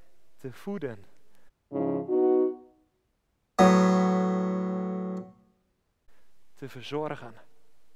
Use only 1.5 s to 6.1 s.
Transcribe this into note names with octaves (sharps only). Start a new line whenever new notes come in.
G#2 C#3 F3 D#4 E4
B3 D#4 F#4
A2 F#3 B3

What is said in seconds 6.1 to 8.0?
te verzorgen.